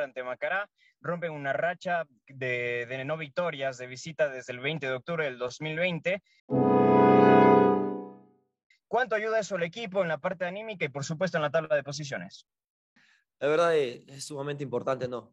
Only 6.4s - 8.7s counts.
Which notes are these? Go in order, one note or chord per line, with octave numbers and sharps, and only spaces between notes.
G2 C3 A3 B3 E4 G#4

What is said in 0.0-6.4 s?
ante Macará. Rompen una racha de, no victorias de visita desde el 20 de octubre del 2020.